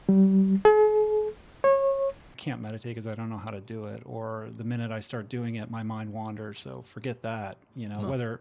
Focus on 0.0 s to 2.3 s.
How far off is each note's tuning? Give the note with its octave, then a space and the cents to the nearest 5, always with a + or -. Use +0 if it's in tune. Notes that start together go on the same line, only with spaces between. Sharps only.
G3 -30
G#4 +45
C#5 -25